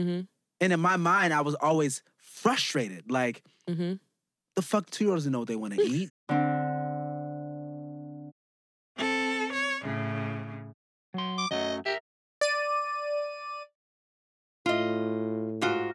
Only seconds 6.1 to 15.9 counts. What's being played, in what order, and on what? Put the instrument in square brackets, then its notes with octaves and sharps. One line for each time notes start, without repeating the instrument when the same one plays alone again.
[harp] D3 C4
[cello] C4 A4
C#5
A2 C#3
[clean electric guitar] F#3 C6
[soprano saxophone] D6
[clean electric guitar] F#2 F#3 A3 [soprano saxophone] D#5
[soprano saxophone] G4 [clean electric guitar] A#4 E5
[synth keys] D5 D#7
[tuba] A2 [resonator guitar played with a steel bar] F4 D#5
[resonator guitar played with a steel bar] G#2 F4 F#4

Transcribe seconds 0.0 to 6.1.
And in my mind, I was always frustrated. Like, the fuck two year olds don't know what they want to eat.